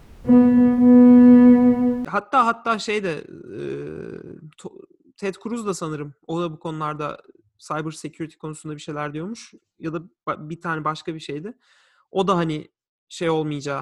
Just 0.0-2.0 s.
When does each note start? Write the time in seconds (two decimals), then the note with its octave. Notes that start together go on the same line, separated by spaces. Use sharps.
0.26 B3
0.76 B3